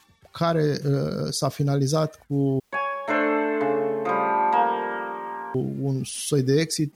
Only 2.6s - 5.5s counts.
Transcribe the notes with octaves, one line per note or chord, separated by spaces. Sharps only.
C#5 G#5
A3 D4 A4 C5
C#3
F3 G3
A#3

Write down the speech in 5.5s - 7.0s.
un soi de exit.